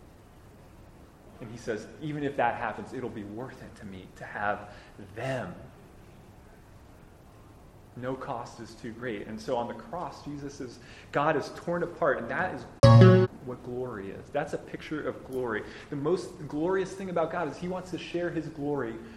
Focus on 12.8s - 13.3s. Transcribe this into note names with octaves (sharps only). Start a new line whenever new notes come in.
A#2 C#5
F#3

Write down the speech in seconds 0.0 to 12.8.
And he says, even if that happens, it'll be worth it to me to have them. No cost is too great. And so on the cross, Jesus is, God is torn apart, and that is